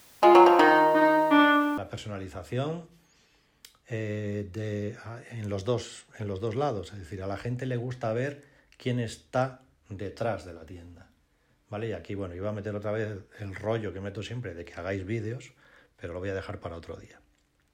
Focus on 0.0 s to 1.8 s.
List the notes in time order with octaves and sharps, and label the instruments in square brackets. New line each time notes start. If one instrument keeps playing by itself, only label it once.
[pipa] G#3 [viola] F4
[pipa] F#3
F3
[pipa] D#3 [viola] D#4
[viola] D#4
D4